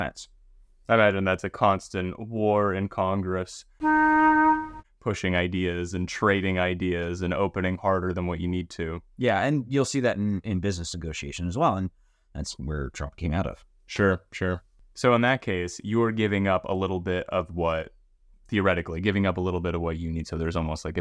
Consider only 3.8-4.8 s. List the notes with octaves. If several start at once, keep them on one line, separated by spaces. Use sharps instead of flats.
D#4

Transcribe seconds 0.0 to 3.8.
fence. I imagine that's a constant war in Congress,